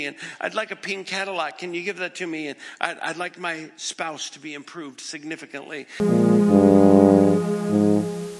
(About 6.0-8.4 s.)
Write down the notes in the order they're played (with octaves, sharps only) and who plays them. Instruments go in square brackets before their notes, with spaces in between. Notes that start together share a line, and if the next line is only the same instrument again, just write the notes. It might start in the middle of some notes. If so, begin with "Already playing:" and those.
Already playing: [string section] F3 G#3
[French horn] A#2
G2
G#2